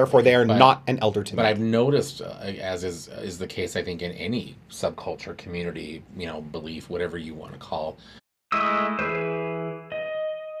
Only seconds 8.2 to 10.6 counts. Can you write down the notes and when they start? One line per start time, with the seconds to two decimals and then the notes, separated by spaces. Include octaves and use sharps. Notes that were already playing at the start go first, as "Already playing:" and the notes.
8.52 G#3 A3 E4 D#5 E6
8.99 E3 G#4 B4 C5
9.92 D#5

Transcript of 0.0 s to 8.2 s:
Therefore, they are But- not an elder to But me. But I've noticed, uh, as is is the case, I think in any subculture, community, you know, belief, whatever you want to call